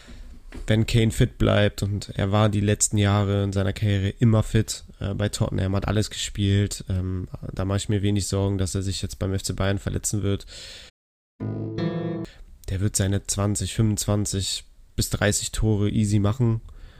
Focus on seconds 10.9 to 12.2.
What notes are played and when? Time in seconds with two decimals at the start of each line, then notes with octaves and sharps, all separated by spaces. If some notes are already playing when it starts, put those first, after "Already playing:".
11.40 G#1 A2
11.78 D#1 E3 F3 G3 E4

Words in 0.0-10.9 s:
Wenn Kane fit bleibt und er war die letzten Jahre in seiner Karriere immer fit äh, bei Tottenham, hat alles gespielt, ähm, da mache ich mir wenig Sorgen, dass er sich jetzt beim FC Bayern verletzen wird.